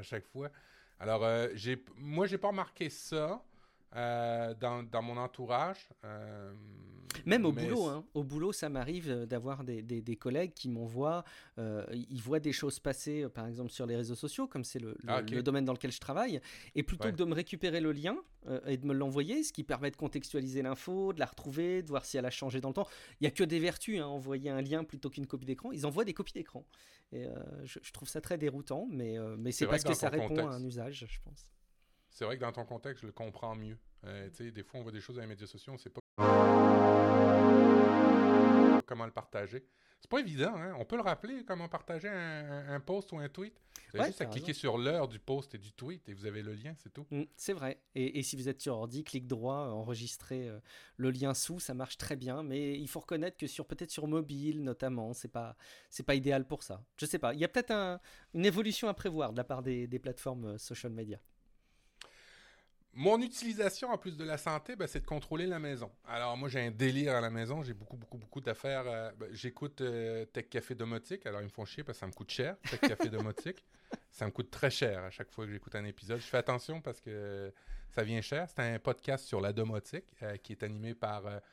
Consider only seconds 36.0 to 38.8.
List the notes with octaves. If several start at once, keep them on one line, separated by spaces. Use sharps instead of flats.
G#2 G#3 A#3 C4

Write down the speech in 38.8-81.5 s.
comment le partager. C'est pas évident, hein? On peut le rappeler, comment partager un, post ou un tweet. Vous avez juste à cliquer sur l'heure du post et du tweet et vous avez le lien, c'est tout. Mm, c'est vrai. Et, si vous êtes sur ordi, clic droit, enregistrer euh, le lien sous, ça marche très bien. Mais il faut reconnaître que sur peut-être sur mobile, notamment, c'est pas c'est pas idéal pour ça. Je sais pas. Il y a peut-être une évolution à prévoir de la part des, des plateformes euh, social media. Mon utilisation, en plus de la santé, ben, c'est de contrôler la maison. Alors, moi, j'ai un délire à la maison. J'ai beaucoup, beaucoup, beaucoup d'affaires. Euh, ben, j'écoute euh, Tech Café Domotique. Alors, ils me font chier parce que ça me coûte cher, Tech Café Domotique. ça me coûte très cher à chaque fois que j'écoute un épisode. Je fais attention parce que ça vient cher. C'est un podcast sur la domotique euh, qui est animé par